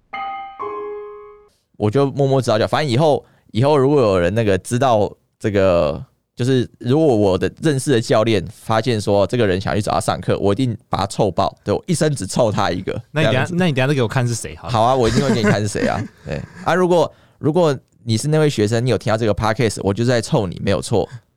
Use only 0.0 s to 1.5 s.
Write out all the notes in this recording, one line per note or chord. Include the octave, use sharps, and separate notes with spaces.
G5 D#6 C7 F#7
G#4 C6 C#6